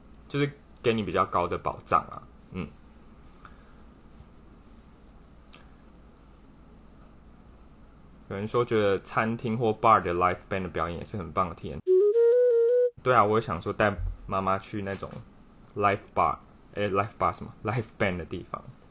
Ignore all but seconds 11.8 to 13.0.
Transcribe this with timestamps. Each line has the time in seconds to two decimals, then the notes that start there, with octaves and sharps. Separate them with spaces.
11.87 F#4
12.01 G#4
12.13 A#4
12.32 B4
12.51 A#4
12.69 B4